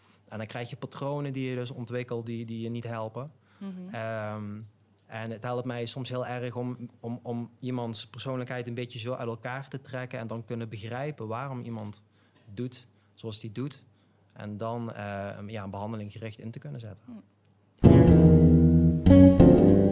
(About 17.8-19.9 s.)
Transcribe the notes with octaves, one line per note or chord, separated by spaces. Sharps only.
F2 A#2 C#3 E3
E2 D#3
F#2 C#4
D2 F3 C4
G2